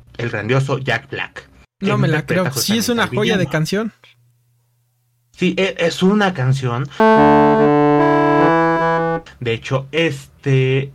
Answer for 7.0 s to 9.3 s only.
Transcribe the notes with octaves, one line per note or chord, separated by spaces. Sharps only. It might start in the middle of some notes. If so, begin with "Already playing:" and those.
Already playing: A3
D3
D3
E4
E3
E3